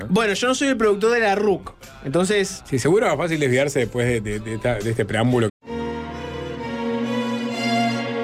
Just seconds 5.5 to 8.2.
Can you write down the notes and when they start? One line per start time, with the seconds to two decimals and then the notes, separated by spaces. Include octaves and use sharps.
5.66 D#2 C#3 F3 A#3 A#4
6.13 B4
6.59 B2 A#3 C#4 A#4
7.05 B4
7.51 B2 A#3 C#4 F5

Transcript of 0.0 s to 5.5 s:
¿no? Bueno, yo no soy el productor de la RUC. Entonces, Sí, seguro es más fácil desviarse después de, de- de esta- de este preámbulo